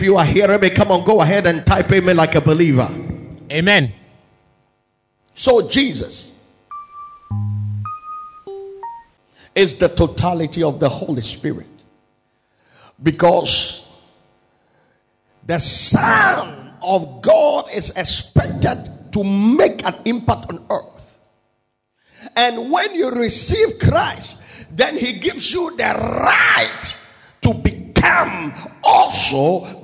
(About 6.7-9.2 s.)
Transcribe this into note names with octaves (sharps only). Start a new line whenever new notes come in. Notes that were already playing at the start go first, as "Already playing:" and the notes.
D6
G#2
D#6
G4
A#5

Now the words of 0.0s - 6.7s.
you are hearing me, come on, go ahead and type amen like a believer. Amen. So, Jesus